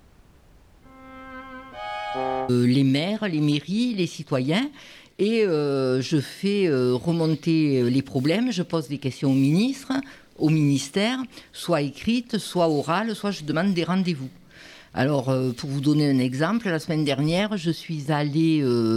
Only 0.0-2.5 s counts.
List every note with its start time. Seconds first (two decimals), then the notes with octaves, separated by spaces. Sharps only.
0.88 C4
1.75 D#5 F#5 G#5
2.15 C3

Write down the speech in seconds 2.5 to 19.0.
les maires, les mairies, les citoyens, et je fais remonter les problèmes, je pose des questions au ministre, au ministère, soit écrites, soit orales, soit je demande des rendez-vous. Alors, pour vous donner un exemple, la semaine dernière, je suis allée